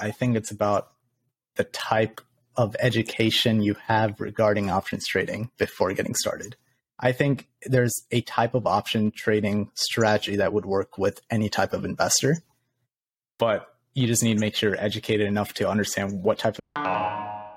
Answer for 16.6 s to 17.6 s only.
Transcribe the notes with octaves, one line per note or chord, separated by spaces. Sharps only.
D3
F#2
G#2